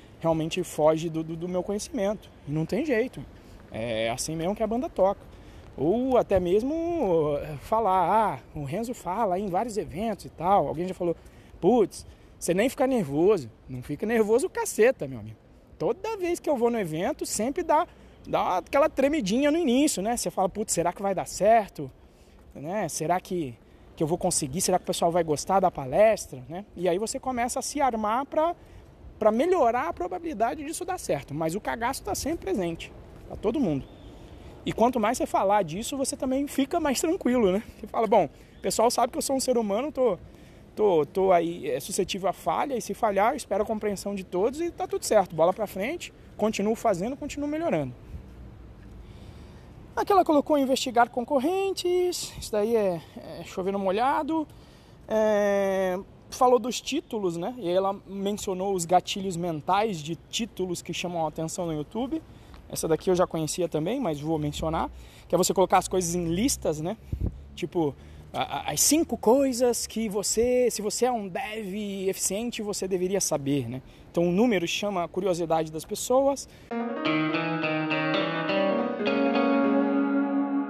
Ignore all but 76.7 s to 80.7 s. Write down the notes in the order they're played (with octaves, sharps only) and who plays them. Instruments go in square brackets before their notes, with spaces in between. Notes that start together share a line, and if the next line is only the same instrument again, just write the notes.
[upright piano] A#3
B3
C#4
D#4
[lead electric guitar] D#3 [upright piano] E4
[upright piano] E4
[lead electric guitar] E3 [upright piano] D#4
[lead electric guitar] D#3 [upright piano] D#4
[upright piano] D#4
[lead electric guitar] D#3 [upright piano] C#4
[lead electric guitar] G3 [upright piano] E4
[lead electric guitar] E3
[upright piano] D#4
[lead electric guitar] G3
[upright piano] C#4
A#3
B3
G#3
[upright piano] A#3 [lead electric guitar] C#4
[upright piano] A#3
[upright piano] B3 [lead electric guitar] C#4
[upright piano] A#3
G#3